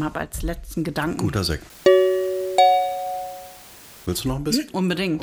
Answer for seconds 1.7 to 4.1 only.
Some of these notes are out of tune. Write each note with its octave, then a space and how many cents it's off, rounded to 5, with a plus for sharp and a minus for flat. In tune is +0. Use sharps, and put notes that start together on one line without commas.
F#4 +15 C#5 +25
C#5 +0 F#5 -10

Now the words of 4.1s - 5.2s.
Willst du noch ein bisschen? Unbedingt.